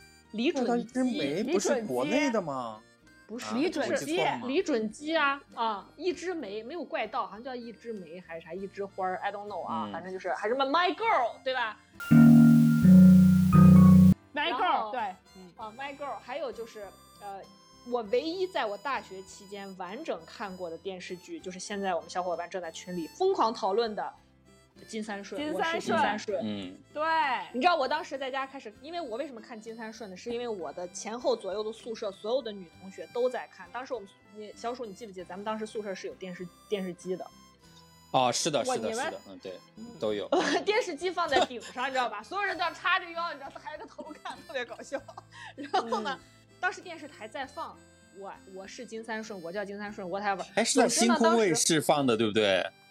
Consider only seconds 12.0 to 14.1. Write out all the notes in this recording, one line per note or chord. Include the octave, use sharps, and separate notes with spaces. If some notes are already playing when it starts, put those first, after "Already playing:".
Already playing: F6
D#3 A#3 C#4
F#2 D#3 F#3
F#2 D#3 F#3 D#6
C#6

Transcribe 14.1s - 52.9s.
？My Girl，对，嗯，啊，My Girl，还有就是 呃，我唯一在我大学期间完整看过的电视剧，就是现在我们小伙伴正在群里疯狂讨论的《金三顺》。我是金金三顺三顺。嗯，对，你知道我当时在家开始，因为我为什么看金三顺呢？是因为我的前后左右的宿舍所有的女同学都在看。当时我们你小鼠，你记不记得咱们当时宿舍是有电视电视机的？哦，是的，是的，是的，嗯，对，都有。电视机放在顶上，你知道吧？所有人都要叉着腰，你知道，抬着头看，特别搞笑。然后呢，当时电视台在放 我我是金三顺，我叫金三顺，whatever。哎，是在星空卫视放的，对不对？